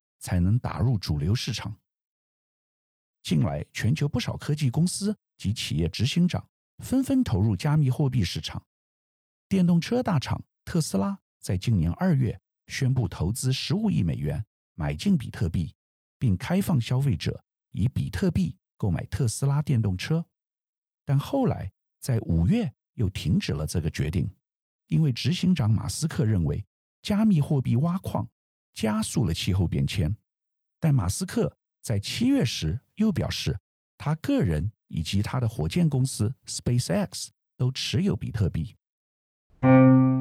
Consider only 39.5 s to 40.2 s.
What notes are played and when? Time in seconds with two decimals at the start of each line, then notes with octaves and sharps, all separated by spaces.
39.63 C3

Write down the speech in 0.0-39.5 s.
才能打入主流市场。近来，全球不少科技公司及企业执行长纷纷投入加密货币市场。电动车大厂特斯拉在今年二月宣布投资十五亿美元买进比特币，并开放消费者以比特币购买特斯拉电动车。但后来在五月又停止了这个决定，因为执行长马斯克认为加密货币挖矿加速了气候变迁。但马斯克在七月时又表示，他个人以及他的火箭公司 SpaceX 都持有比特币。